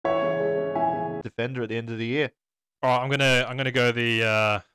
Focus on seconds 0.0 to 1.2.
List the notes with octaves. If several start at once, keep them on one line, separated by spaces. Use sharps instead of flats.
E3 C#5 E5
C#3
G#3
C#4
E3 E5 G#5
C#3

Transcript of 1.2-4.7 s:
defender at the end of the year. All right, I'm gonna I'm gonna go the uh,